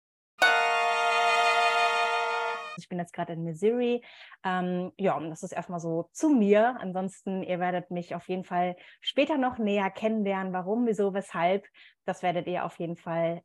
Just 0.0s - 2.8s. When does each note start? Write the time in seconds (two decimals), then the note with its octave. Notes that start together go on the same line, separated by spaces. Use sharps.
0.42 A#4 D#5 F5 F#5 A5 C#6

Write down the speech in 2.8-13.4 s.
ich bin jetzt gerade in Missouri. Ähm, ja, und das ist erstmal so zu mir. Ansonsten, ihr werdet mich auf jeden Fall später noch näher kennenlernen, warum, wieso, weshalb. Das werdet ihr auf jeden Fall